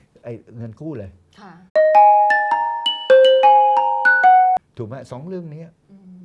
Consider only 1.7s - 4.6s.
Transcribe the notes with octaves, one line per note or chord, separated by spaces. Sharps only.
D#5
G#5
A6
A#5
F#7
C5
F#7
G#5
A#5
F#6
F#5